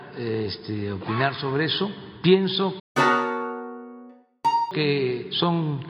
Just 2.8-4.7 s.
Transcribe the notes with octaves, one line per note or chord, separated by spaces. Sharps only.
B3 F#4 A#4 C#5 D#5 A5
A#5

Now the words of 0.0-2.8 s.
este, opinar sobre eso. Pienso